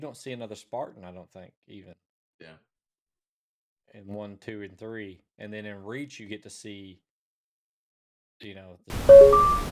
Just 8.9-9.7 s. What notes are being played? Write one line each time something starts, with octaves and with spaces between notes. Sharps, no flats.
C#5
G#4
D6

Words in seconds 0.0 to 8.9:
don't see another Spartan, I don't think, even Yeah. In one, two, and three. And then in Reach you get to see you know, the